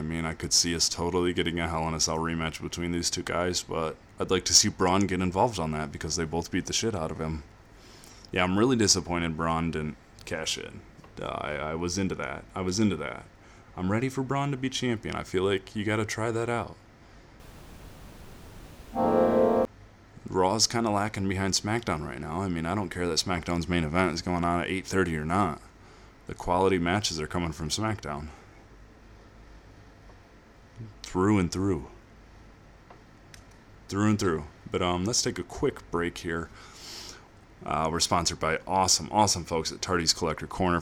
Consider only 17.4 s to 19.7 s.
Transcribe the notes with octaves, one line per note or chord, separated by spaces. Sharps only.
F2 G#2 A3 A#3 C4